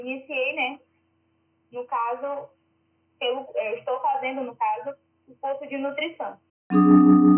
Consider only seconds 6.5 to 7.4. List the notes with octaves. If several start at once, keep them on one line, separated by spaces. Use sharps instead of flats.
F#3 C4 D4 G#4 D#6